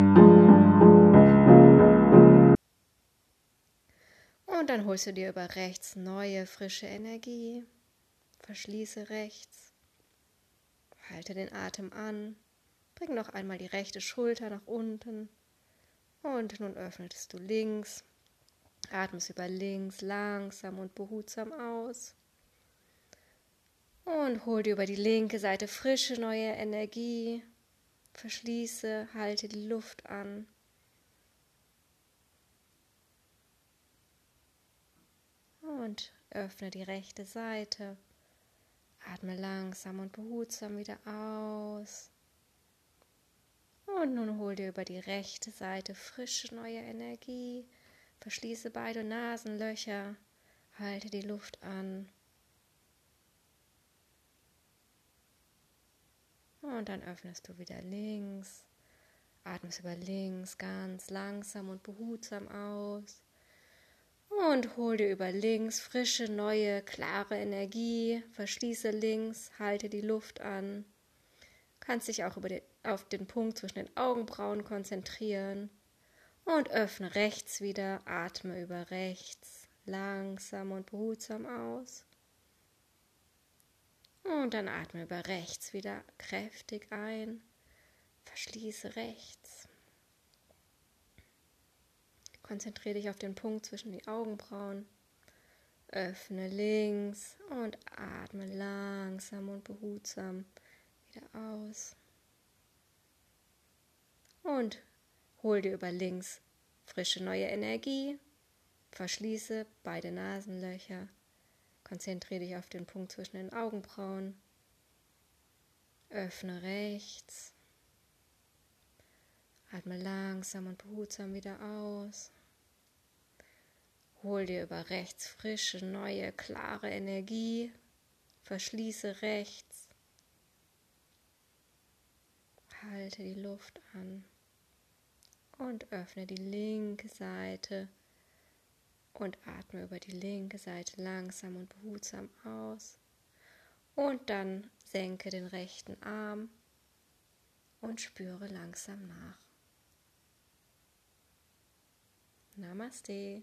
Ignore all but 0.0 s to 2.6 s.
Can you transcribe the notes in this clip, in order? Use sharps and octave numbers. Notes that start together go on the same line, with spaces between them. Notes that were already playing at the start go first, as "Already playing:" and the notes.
Already playing: G2
F3 G#3
G2
F3 G#3
C#2
C#3 F3 A#3 F4
C#2
C#3 F3 A#3 F4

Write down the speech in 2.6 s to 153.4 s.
Und dann holst du dir über rechts neue, frische Energie. Verschließe rechts. Halte den Atem an. Bring noch einmal die rechte Schulter nach unten. Und nun öffnetest du links. Atmest über links langsam und behutsam aus. Und hol dir über die linke Seite frische neue Energie. Verschließe, halte die Luft an. Und öffne die rechte Seite. Atme langsam und behutsam wieder aus. Und nun hol dir über die rechte Seite frische neue Energie. Verschließe beide Nasenlöcher. Halte die Luft an. Und dann öffnest du wieder links. Atmest über links ganz langsam und behutsam aus. Und hol dir über links frische, neue, klare Energie. Verschließe links, halte die Luft an. Kannst dich auch den, auf den Punkt zwischen den Augenbrauen konzentrieren und öffne rechts wieder, atme über rechts langsam und behutsam aus. Und dann atme über rechts wieder kräftig ein, verschließe rechts. Konzentriere dich auf den Punkt zwischen die Augenbrauen. Öffne links und atme langsam und behutsam wieder aus. Und hol dir über links frische neue Energie. Verschließe beide Nasenlöcher. Konzentriere dich auf den Punkt zwischen den Augenbrauen. Öffne rechts. Atme langsam und behutsam wieder aus. Hol dir über rechts frische, neue, klare Energie. Verschließe rechts. Halte die Luft an und öffne die linke Seite und atme über die linke Seite langsam und behutsam aus. Und dann senke den rechten Arm und spüre langsam nach. Namaste.